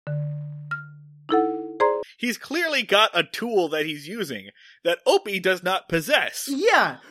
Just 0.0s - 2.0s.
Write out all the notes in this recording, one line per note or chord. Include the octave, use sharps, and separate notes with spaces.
D3
F6
D#4 E4 A4 F#5
G#4 C5 D5 A#5 C6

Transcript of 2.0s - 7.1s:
He's clearly got a tool that he's using that Opie does not possess. Yeah.